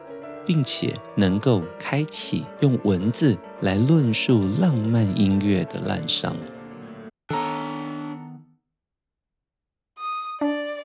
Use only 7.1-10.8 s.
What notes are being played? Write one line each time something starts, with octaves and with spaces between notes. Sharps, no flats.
D#3 B3 D4 A4 C#5 A#5
D#6
D4 D5